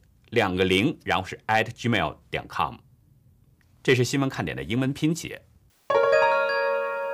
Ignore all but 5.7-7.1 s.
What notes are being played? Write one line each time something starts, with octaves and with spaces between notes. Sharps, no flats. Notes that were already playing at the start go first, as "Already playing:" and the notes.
C#5
A#4 F6
C#5
D#5 G#6 D#7
A#5
F6
G#6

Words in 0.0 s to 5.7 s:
两个零，然后是 at gmail 点 com，这是新闻看点的英文拼写，